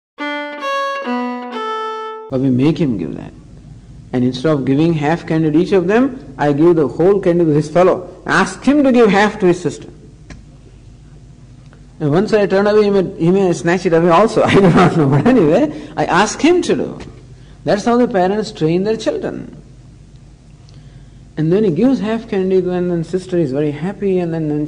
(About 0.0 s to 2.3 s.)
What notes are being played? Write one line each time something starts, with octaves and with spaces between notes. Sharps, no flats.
D4
C#5
B3
A4